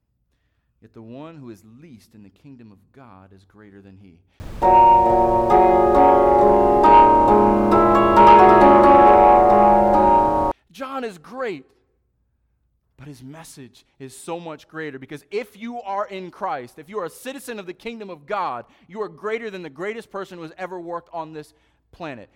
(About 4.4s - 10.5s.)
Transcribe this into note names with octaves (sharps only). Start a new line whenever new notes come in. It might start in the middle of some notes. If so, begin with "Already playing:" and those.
A#2 F#3 A#4
A#2 F#3
A#2 F#3 G#4
A#2 F#3 C#4
A#2 G#3
A#2 G#3 D#4
A#2 G#3
A#2 G#3 E4
C#5
A#2 G#3 A#4
G#4
F#4
E4
A#2 G#3 C#4
C#4
A#2 G#3
A#2 G#3
A#2 F#3 D#4